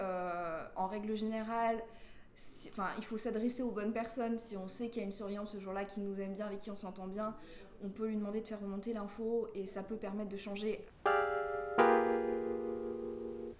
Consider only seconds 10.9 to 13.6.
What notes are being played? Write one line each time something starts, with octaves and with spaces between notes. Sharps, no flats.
G4 G#4 D5 F5 E6 F6
A#3 F4 G4 G#4 A#4 B4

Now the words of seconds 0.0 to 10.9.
Euh, en règle générale, il faut s'adresser aux bonnes personnes. Si on sait qu'il y a une surveillance ce jour-là qui nous aime bien, avec qui on s'entend bien, on peut lui demander de faire remonter l'info et ça peut permettre de changer.